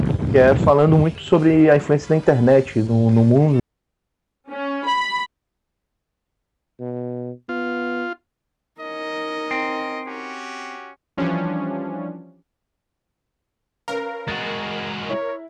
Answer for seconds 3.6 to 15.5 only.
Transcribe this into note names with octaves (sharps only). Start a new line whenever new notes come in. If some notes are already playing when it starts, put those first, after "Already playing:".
C#4
B5
B2
B3 F4
C#4 D#4 A#4 D#5
C4
C#4 F#4 G4
E3 F3 G3 C#4 D4
C#4 A#4 B4 F5
G#3 F#4 F#6 A6
E4 C#5